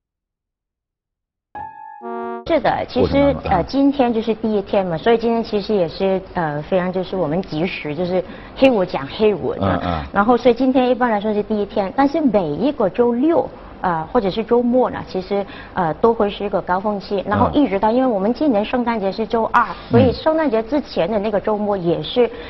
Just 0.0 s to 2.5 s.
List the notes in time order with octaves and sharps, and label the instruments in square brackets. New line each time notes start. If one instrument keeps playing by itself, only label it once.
[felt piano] G#5 A5
[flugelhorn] A#3 [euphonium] F#4